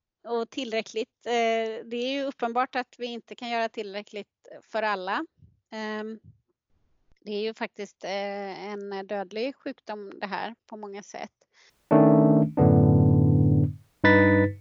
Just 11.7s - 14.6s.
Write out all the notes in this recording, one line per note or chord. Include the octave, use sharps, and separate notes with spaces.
D#3 A3 C#4 D4
F#2 A2 D3 B3 D4
G2 D#4 B4 A6 B6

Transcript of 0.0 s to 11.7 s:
och tillräckligt. Eh, det är ju uppenbart att vi inte kan göra tillräckligt för alla. Ehm. Det är ju faktiskt en dödlig sjukdom det här på många sätt.